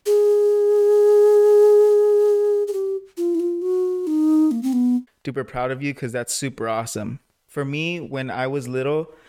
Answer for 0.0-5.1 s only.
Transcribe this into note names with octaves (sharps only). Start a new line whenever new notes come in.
G#4
G#4
G4
F4
E4
F4
F#4
D#4
A#3
C4
B3